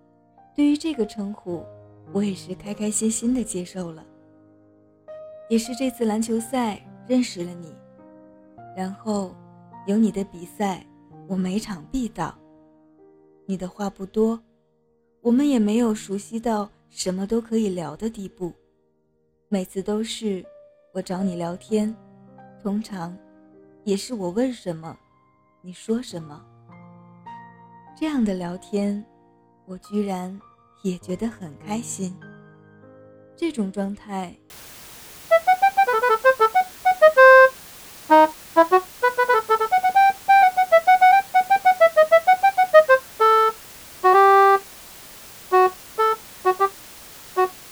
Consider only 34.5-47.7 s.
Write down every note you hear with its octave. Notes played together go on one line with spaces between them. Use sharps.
E5
F#5
G5
G5
B4
A4
B4
A4
C5
A4
F#5
F#5
D#5
C5
D#4
E4
F#4
B4
B4
B4
A4
A4
A4
F#5
F#5
G5
G5
F#5
F#5
E5
F#5
F#5
G5
F#5
G5
F#5
E5
D#5
E5
F#5
G5
F#5
D#5
C5
A4
F#4
G4
F#4
A4
F#4
G4
F#4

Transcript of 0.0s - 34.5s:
对于这个称呼，我也是开开心心的接受了。也是这次篮球赛认识了你，然后有你的比赛，我每场必到。你的话不多，我们也没有熟悉到什么都可以聊的地步。每次都是我找你聊天，通常也是我问什么，你说什么。这样的聊天，我居然也觉得很开心。这种状态。